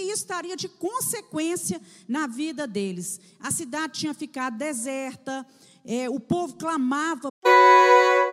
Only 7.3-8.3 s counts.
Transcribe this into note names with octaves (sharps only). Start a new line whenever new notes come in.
F#4 B4 C#5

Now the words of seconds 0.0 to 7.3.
estaria de consequência na vida deles? A cidade tinha ficado deserta, é, o povo clamava